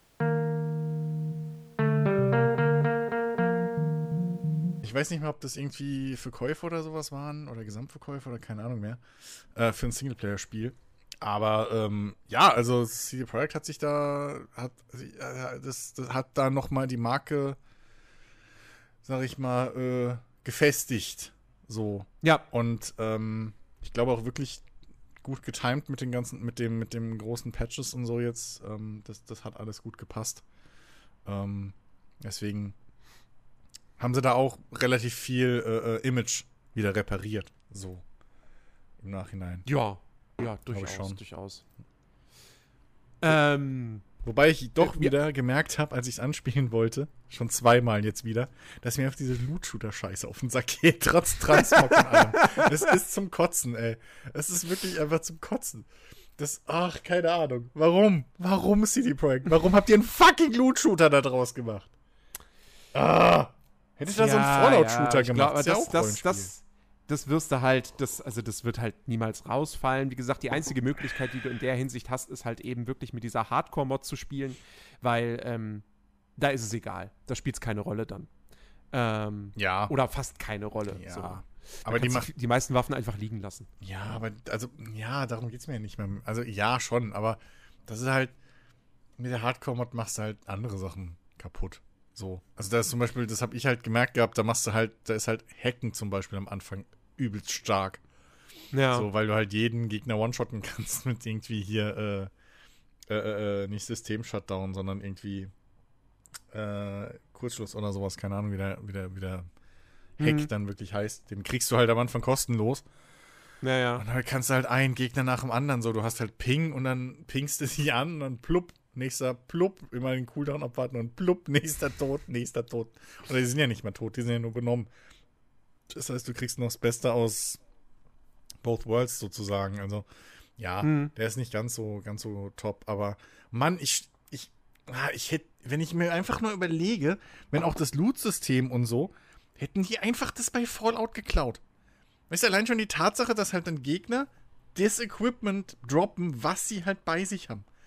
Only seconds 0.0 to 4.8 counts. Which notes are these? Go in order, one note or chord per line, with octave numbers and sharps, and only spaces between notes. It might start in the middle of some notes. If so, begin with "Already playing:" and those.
D#3 A#3
D3 A3
G3
C3
A#3
D3 A#3
A#3
A#3
F3 A#3
D#3
D#3
F3
D#3
F3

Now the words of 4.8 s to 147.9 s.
Ich weiß nicht mehr, ob das irgendwie Verkäufe oder sowas waren oder Gesamtverkäufe oder keine Ahnung mehr. Äh, für ein Singleplayer-Spiel. Aber ähm, ja, also CD Projekt hat sich da, hat, äh, das, das hat da nochmal die Marke sag ich mal, äh, gefestigt. So. Ja. Und ähm, ich glaube auch wirklich gut getimed mit den ganzen, mit dem, mit dem großen Patches und so jetzt. Ähm, das, das hat alles gut gepasst. Ähm, deswegen haben sie da auch relativ viel äh, äh Image wieder repariert. So. Im Nachhinein. Ja, ja, durchaus, durchaus. Ähm, Wobei ich doch wieder gemerkt habe, als ich es anspielen wollte, schon zweimal jetzt wieder, dass mir auf diese Loot-Shooter-Scheiße auf den Sack geht, trotz Transmog und allem. Es ist zum Kotzen, ey. Es ist wirklich einfach zum Kotzen. Das, ach, keine Ahnung. Warum? Warum CD Projekt? Warum habt ihr einen fucking Loot-Shooter da draus gemacht? Ah! Hättet ihr ja, da so einen Fallout-Shooter ja, gemacht? Glaub, das, ja das, das, das wirst du halt, das, also das wird halt niemals rausfallen. Wie gesagt, die einzige Möglichkeit, die du in der Hinsicht hast, ist halt eben wirklich mit dieser Hardcore-Mod zu spielen, weil ähm, da ist es egal. Da spielt es keine Rolle dann. Ähm, ja. Oder fast keine Rolle. Ja. So. Aber die, macht, die meisten Waffen einfach liegen lassen. Ja, aber also, ja, darum geht es mir ja nicht mehr. Also, ja, schon, aber das ist halt, mit der Hardcore-Mod machst du halt andere Sachen kaputt. So. Also da ist zum Beispiel, das habe ich halt gemerkt gehabt, da machst du halt, da ist halt Hacken zum Beispiel am Anfang übelst stark. Ja. So, weil du halt jeden Gegner one-shotten kannst mit irgendwie hier, äh, äh, äh, äh, nicht System-Shutdown, sondern irgendwie äh, Kurzschluss oder sowas, keine Ahnung, wie der, wie der, wie der Hack mhm. dann wirklich heißt. Den kriegst du halt am Anfang kostenlos. Naja. Und dann kannst du halt einen Gegner nach dem anderen so, du hast halt Ping und dann pingst du sie an und dann plupp, nächster plupp, immer den Cooldown abwarten und plupp, nächster tot, nächster tot. Oder die sind ja nicht mehr tot, die sind ja nur benommen. Das heißt, du kriegst noch das Beste aus both worlds sozusagen. Also, ja, hm. der ist nicht ganz so, ganz so top, aber Mann, ich, ich, ah, ich hätte, wenn ich mir einfach nur überlege, wenn auch das Loot-System und so, hätten die einfach das bei Fallout geklaut. Weißt du, allein schon die Tatsache, dass halt dann Gegner das Equipment droppen, was sie halt bei sich haben